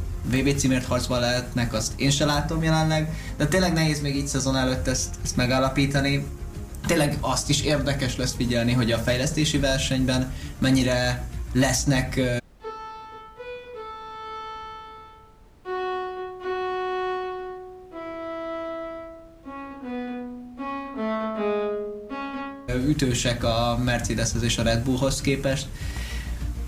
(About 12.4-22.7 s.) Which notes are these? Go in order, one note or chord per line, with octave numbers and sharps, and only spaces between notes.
A4
B4
A4
F#4
F#4
E4
C#4
B3
C#4
A3
G#3
C#4